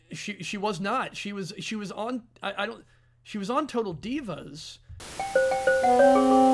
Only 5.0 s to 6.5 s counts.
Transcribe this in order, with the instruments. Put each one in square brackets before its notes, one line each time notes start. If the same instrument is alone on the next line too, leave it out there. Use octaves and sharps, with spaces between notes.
[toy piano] G5
C5
G5
C5
[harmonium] B3 [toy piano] F#5
[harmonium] C4 [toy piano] C#5
[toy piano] G#4
G#4